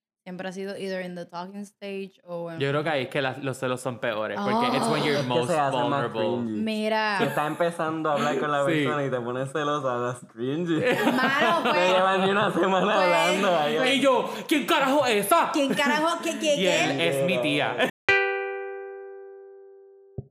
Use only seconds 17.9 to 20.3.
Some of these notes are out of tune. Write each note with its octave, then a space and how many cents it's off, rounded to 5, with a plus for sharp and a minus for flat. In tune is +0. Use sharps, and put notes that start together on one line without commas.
G4 +0 B4 +0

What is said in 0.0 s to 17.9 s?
Siempre ha sido either in the talking stage o en... Yo creo que ahí es que las- los celos son peores. Porque it's when Oh. you're Es que most vulnerable. cringy. Si Mira, estás empezando a hablar con la Sí. persona y te pones celosa, das cringy. mano, No pues... llevan ni una semana Pues- hablando. ahí. pues- Y yo, ¿quién carajo es esa? ¿Quién carajo? ¿Qué, él qué? es mi tía.